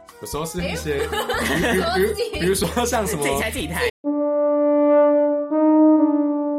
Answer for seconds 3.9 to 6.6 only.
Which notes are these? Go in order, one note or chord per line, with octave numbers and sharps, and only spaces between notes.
D4
D#4
D4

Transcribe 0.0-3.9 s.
有时候是一些，比如 比如说像什么自己拆自己台。